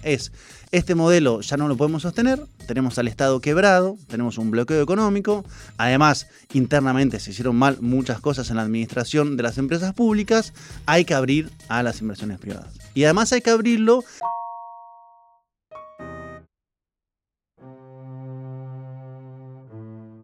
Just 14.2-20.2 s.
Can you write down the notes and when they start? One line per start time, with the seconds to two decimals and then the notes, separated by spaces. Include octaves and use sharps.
14.21 F5 A#5 C#6
15.71 D#5 C#6
15.99 E2 C3 D#5
17.57 C3
19.68 A2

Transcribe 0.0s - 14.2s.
Es, este modelo ya no lo podemos sostener, tenemos al Estado quebrado, tenemos un bloqueo económico, además internamente se hicieron mal muchas cosas en la administración de las empresas públicas, hay que abrir a las inversiones privadas. Y además hay que abrirlo